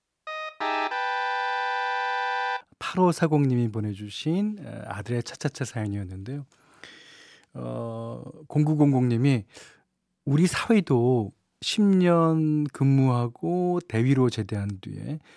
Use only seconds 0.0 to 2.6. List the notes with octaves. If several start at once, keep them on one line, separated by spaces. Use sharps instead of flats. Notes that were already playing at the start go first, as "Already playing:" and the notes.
D#5
D#4 G4 G#4 E5 A5
B4 G5 A5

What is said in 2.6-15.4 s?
8540님이 보내주신 아들의 차차차 사연이었는데요. 어, 0900님이 우리 사회도 10년 근무하고 대위로 제대한 뒤에